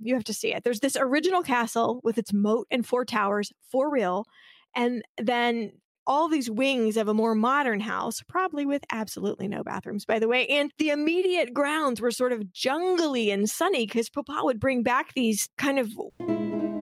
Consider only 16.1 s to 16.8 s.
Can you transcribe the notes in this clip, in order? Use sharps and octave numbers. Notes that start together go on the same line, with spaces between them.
F4
G#3 E4
G#3 E4
D#4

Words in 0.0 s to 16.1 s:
You have to see it. There's this original castle with its moat and four towers for real. And then all these wings of a more modern house, probably with absolutely no bathrooms, by the way. And the immediate grounds were sort of jungly and sunny because Papa would bring back these kind of